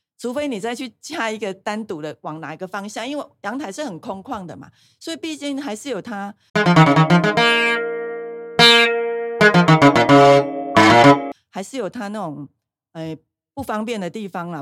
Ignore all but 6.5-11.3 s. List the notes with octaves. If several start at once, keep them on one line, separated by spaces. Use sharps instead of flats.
G#3
F3
D#3
C#3
D#3
F3
G#3
A#3
A#3
G#3
F3
D#3
C#3
A#2
C#3
G#2
A#2
C#3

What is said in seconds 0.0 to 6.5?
除非你再去加一个单独的往哪一个方向，因为阳台是很空旷的嘛，所以毕竟还是有它，